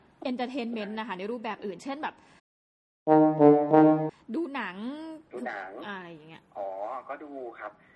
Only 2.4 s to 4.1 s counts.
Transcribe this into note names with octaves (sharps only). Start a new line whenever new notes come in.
D#3
D3
D#3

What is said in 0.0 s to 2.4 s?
entertainment นะคะ ในรูปแบบอื่น เช่นแบบ